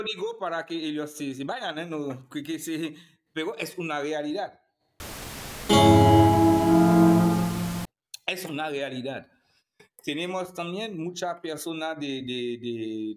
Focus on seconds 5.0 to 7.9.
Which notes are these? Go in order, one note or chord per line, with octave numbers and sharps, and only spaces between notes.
F2 G#2 C#3 G#3 C#4 E4
A2 F3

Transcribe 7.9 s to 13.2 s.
Es una realidad. Tenemos también muchas personas de, de, de,